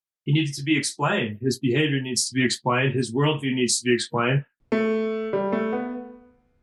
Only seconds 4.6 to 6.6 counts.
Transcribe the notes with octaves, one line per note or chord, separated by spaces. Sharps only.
A3
G3
A3
B3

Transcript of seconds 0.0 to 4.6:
he needed to be explained. His behavior needs to be explained. His worldview needs to be explained.